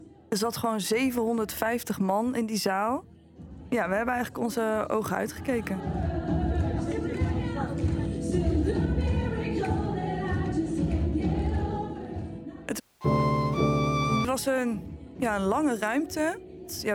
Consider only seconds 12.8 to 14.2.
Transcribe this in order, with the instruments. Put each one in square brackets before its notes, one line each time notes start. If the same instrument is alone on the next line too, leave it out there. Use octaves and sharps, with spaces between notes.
[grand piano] D2 C3 A3 D4 A4 [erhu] C6
[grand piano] D2 C3 A3 D4 A4 [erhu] D6
[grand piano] C3 A3